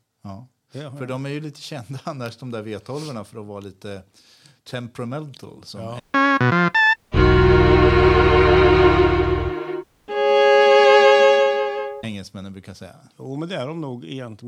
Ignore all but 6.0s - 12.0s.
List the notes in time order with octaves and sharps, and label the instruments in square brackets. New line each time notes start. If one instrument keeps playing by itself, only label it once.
[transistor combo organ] C#4
B2
F3
A5
[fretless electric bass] E1 B1 [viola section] D#3 F4 F#4
[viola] G#4 C#5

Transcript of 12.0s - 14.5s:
engelsmännen brukar säga. Jo, men det är de nog egentligen.